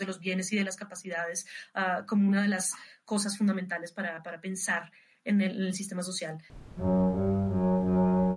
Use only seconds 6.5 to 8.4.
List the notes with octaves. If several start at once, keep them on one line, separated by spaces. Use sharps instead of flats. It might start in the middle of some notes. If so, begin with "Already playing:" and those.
F#2
G2
F#2
F#2